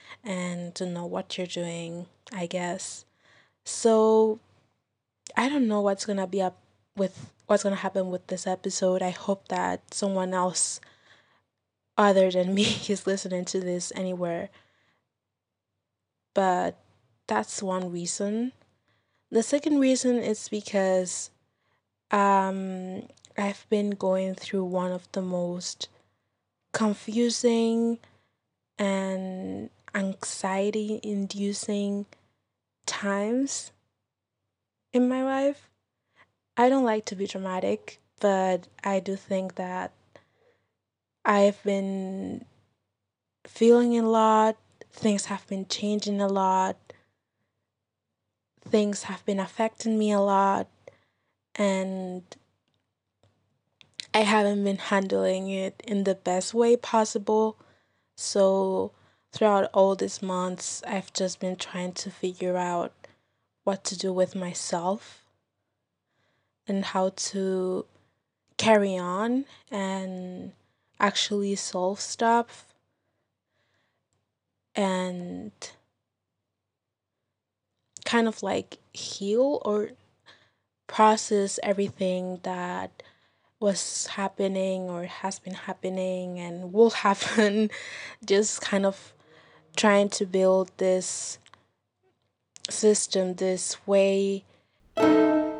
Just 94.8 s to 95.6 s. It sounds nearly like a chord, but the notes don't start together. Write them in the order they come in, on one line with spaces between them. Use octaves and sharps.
E5 A4 D#4